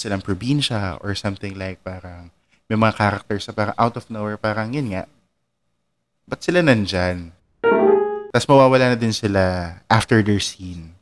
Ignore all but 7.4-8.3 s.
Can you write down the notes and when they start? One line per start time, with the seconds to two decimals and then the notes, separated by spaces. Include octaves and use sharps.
7.64 A#4
7.71 A3
7.79 G4
7.87 G#4